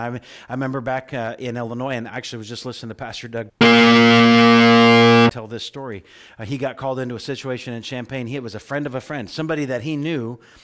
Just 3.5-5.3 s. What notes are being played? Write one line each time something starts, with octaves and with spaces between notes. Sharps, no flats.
A#2 A#3